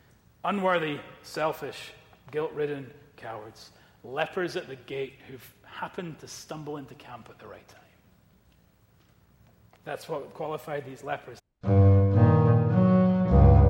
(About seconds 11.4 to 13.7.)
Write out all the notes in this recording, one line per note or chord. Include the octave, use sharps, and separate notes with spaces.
G2
A#2 D#3
F#3
C#2 G2